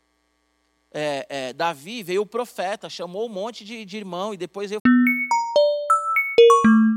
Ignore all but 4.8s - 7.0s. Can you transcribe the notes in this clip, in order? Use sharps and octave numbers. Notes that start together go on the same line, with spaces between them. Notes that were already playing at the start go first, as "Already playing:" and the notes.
B3
C#7
A#5
D5
E6
C#7
A#4
C#6
A3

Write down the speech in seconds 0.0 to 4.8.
É, é, Davi veio o profeta, chamou um monte de, de irmão e depois veio